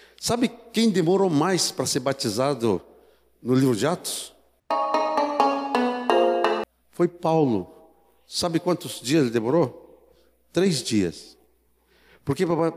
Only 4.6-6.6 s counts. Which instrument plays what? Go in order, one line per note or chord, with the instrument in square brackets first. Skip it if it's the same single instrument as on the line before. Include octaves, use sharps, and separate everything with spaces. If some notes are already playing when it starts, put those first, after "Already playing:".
[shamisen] D#4 [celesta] C#5 E5 G#5 C#6
[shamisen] D#4
D4
C#4
B3
[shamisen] A#3 [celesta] F4 G#4 C5
[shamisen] A3